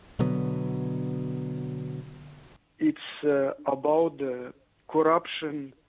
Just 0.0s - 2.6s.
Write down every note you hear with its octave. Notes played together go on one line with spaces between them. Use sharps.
B2 D3 F#3 B3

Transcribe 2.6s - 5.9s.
It's uh, about the corruption